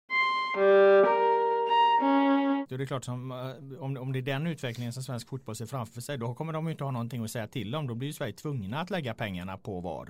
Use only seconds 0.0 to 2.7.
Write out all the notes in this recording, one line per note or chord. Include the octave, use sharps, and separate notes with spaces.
C6
G3
A#4
A#5
C#4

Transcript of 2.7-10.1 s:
Då är det klart som, eh, om, om det är den utvecklingen som svensk fotboll ser framför sig då kommer de inte ha någonting att säga till om. Då blir Sverige tvungna att lägga pengarna på VAR.